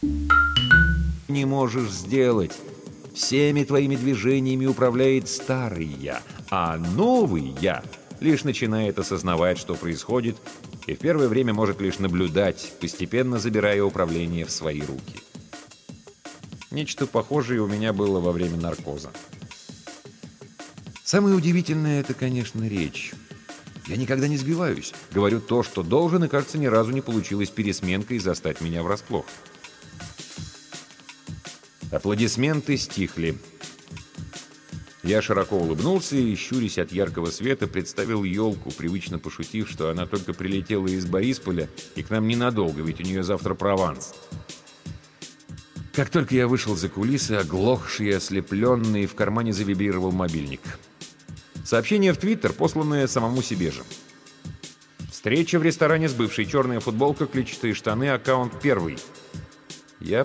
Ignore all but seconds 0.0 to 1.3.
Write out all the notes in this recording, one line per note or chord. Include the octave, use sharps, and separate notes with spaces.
D2 D4
E6 F6
B2 F#7
C#2 E3 F3 F#6